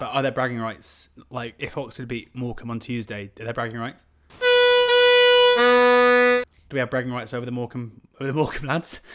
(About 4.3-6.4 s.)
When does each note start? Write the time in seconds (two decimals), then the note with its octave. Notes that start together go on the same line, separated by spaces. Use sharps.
4.43 B4
4.89 B4
5.58 B3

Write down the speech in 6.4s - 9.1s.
Do we have bragging rights over the Morecambe over the Morecambe lads?